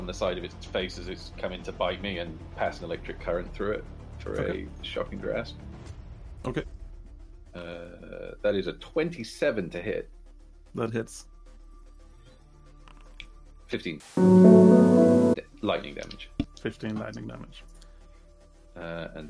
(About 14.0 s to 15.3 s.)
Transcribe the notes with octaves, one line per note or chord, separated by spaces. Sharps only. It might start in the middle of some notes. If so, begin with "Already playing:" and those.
F#3
A3
B3
E4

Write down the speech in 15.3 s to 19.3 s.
da- lightning damage. 15 lightning damage. Uh, and